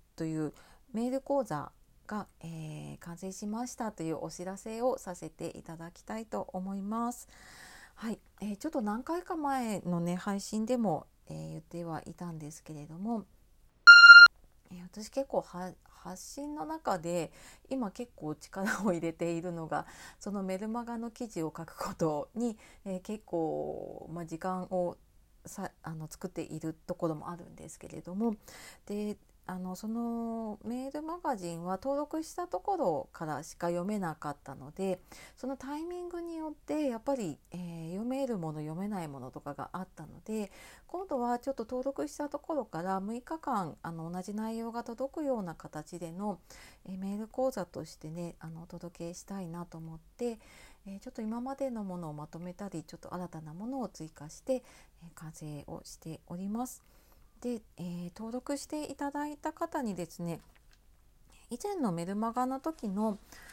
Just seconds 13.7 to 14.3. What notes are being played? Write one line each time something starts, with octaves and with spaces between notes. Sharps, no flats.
F6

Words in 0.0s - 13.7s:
というメール講座が、えー完成しましたというお知らせをさせていただきたいと思います。はい、えーちょっと何回か前のね配信でも、えー言ってはいたんですけれども、